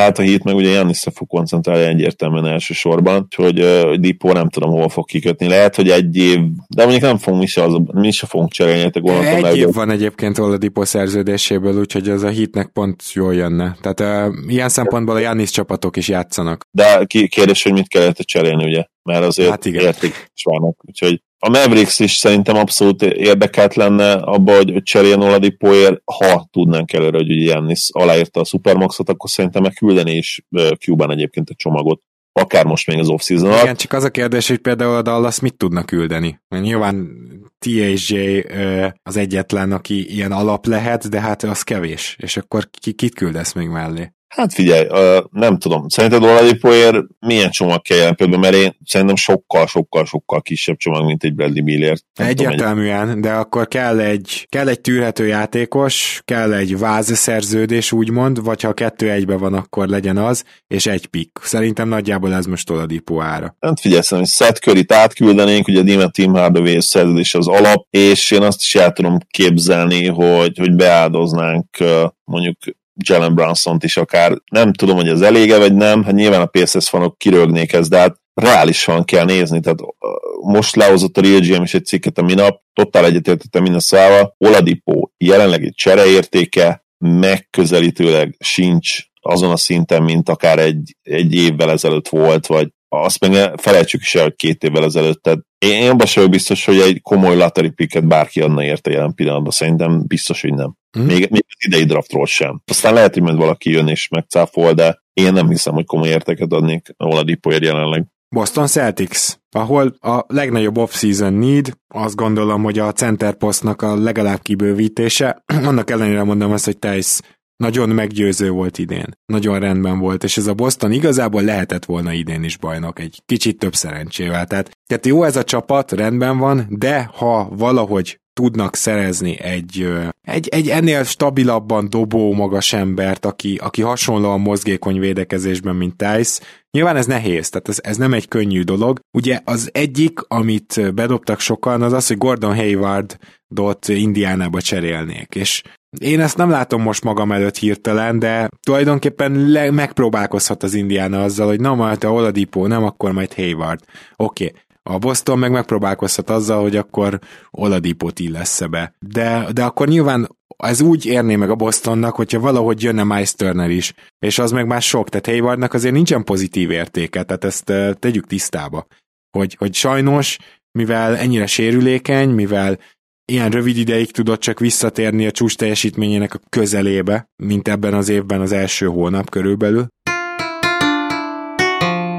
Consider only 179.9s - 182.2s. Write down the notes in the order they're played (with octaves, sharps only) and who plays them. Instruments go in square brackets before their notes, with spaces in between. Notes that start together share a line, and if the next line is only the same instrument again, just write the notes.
[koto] F4
E4
F4
D4
E4
F#4
F3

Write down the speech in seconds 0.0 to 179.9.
hát a hit meg ugye Jannisra fog koncentrálni egyértelműen elsősorban, hogy uh, Dippo nem tudom hova fog kikötni. Lehet, hogy egy év, de mondjuk nem fogunk mi se, az, mi se fogunk cserélni, te gondoltam. Egy meg, év van egyébként a Dippo szerződéséből, úgyhogy ez a hitnek pont jól jönne. Tehát uh, ilyen szempontból a Jannis csapatok is játszanak. De kérdés, hogy mit kellett cserélni, ugye? Mert azért hát igen. érték is vannak. Úgyhogy a Mavericks is szerintem abszolút érdekelt lenne abba, hogy cseréljen Oladipoért, ha tudnánk előre, hogy ugye Jannis aláírta a Supermaxot, akkor szerintem meg küldeni is Cuban egyébként a csomagot akár most még az off-season alatt. Igen, csak az a kérdés, hogy például a Dallas mit tudnak küldeni. Nyilván TAJ az egyetlen, aki ilyen alap lehet, de hát az kevés. És akkor ki, kit küldesz még mellé? Hát figyelj, nem tudom, szerinted Oladipoért milyen csomag kell jelen például, mert én szerintem sokkal, sokkal, sokkal kisebb csomag, mint egy Bradley Billért. Egyértelműen, egy... de akkor kell egy, kell egy tűrhető játékos, kell egy vázszerződés úgymond, vagy ha kettő egybe van, akkor legyen az, és egy pick. Szerintem nagyjából ez most Oladipo ára. Hát figyelj, szerintem, hogy Seth Curry-t átküldenénk, ugye Dima Team Hardaway szerződés az alap, és én azt is el tudom képzelni, hogy, hogy beáldoznánk mondjuk Jalen Brunson-t is akár. Nem tudom, hogy ez elége vagy nem, hát nyilván a PSS fanok kirögnék ezt, de hát reálisan kell nézni, tehát most lehozott a Real GM is egy cikket a minap, totál egyetértettem minden szával, Oladipo jelenlegi csereértéke megközelítőleg sincs azon a szinten, mint akár egy, egy évvel ezelőtt volt, vagy azt meg felejtsük is el, hogy két évvel ezelőtt, tehát én abban sem biztos, hogy egy komoly lottery picket bárki adna érte jelen pillanatban, szerintem biztos, hogy nem. Mm. Még, még az idei draftról sem. Aztán lehet, hogy majd valaki jön és megcáfol, de én nem hiszem, hogy komoly érteket adnék a Dipoért jelenleg. Boston Celtics, ahol a legnagyobb off-season need, azt gondolom, hogy a center postnak a legalább kibővítése. Annak ellenére mondom azt, hogy Tice nagyon meggyőző volt idén. Nagyon rendben volt, és ez a Boston igazából lehetett volna idén is bajnok, egy kicsit több szerencsével. Tehát, tehát jó ez a csapat, rendben van, de ha valahogy tudnak szerezni egy, egy, egy ennél stabilabban dobó magas embert, aki, aki hasonlóan mozgékony védekezésben, mint Tice. Nyilván ez nehéz, tehát ez, ez nem egy könnyű dolog. Ugye az egyik, amit bedobtak sokan, az az, hogy Gordon Hayward-dot Indiánába cserélnék, és én ezt nem látom most magam előtt hirtelen, de tulajdonképpen le, megpróbálkozhat az Indiana azzal, hogy na majd te Oladipo, nem akkor majd Hayward. Oké, okay. A Boston meg megpróbálkozhat azzal, hogy akkor Oladipot illesz be. De, de akkor nyilván ez úgy érné meg a Bostonnak, hogyha valahogy jönne Miles Turner is, és az meg már sok, tehát Haywardnak azért nincsen pozitív értéke, tehát ezt tegyük tisztába, hogy, hogy sajnos, mivel ennyire sérülékeny, mivel ilyen rövid ideig tudott csak visszatérni a csúcs teljesítményének a közelébe, mint ebben az évben az első hónap körülbelül.